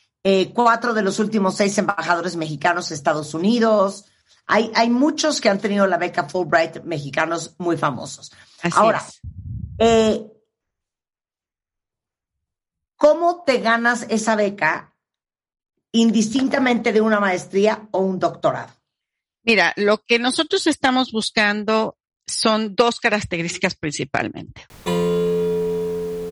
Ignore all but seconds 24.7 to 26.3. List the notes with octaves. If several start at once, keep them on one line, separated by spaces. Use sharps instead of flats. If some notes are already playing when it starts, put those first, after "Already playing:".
F2 F4 B5